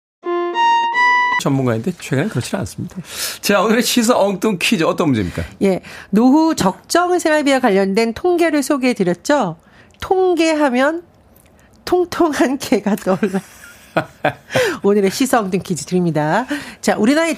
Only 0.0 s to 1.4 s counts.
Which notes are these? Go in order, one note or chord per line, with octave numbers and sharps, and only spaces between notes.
F4
A#5
B5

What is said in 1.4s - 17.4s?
전문가인데 최근엔 그렇지는 않습니다. 자, 오늘의 시사 엉뚱 퀴즈 어떤 문제입니까? 예. 노후 적정 생활비와 관련된 통계를 소개해 드렸죠. 통계하면 통통한 개가 떠올라. 오늘의 시사 엉뚱 퀴즈 드립니다. 자, 우리나라의